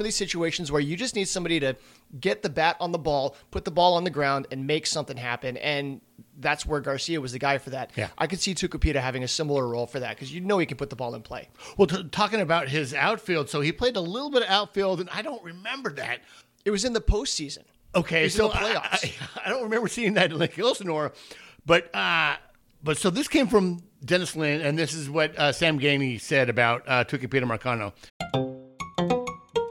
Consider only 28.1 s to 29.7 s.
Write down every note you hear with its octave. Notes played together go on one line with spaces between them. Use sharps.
F5
C3
C#6
F3
B3
C#6
A#4